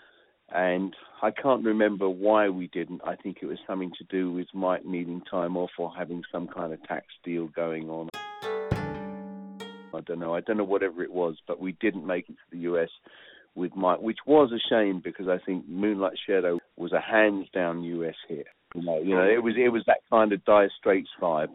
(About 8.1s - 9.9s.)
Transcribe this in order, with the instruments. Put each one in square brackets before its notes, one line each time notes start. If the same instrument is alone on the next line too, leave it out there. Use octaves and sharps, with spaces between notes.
[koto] G#4
G3 A3 B3
[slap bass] E2 G2 D3 [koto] C#4 D4
[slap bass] G3
[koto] A#4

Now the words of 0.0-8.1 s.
and I can't remember why we didn't. I think it was something to do with Mike needing time off or having some kind of tax deal going on.